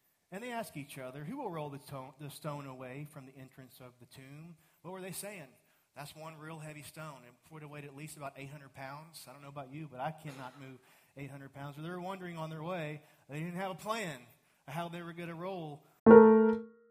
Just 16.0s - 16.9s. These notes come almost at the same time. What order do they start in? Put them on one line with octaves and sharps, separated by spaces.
A3 A#4 A4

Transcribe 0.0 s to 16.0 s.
and they asked each other, Who will roll the, to- the stone away from the entrance of the tomb? What were they saying? That's one real heavy stone. It would have weighed at least about 800 pounds. I don't know about you, but I cannot move 800 pounds. they were wondering on their way. They didn't have a plan how they were going to roll